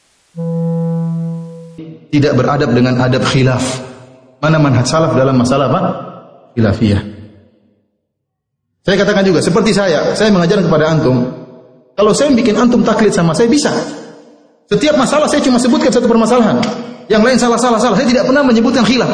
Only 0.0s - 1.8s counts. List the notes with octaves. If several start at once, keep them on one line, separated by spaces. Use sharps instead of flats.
E3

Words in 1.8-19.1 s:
tidak beradab dengan adab khilaf. Mana manhaj salaf dalam masalah apa? Khilafiyah. Saya katakan juga, seperti saya, saya mengajarkan kepada antum, kalau saya bikin antum taklid sama saya bisa. Setiap masalah saya cuma sebutkan satu permasalahan. Yang lain salah-salah salah. Saya tidak pernah menyebutkan khilaf.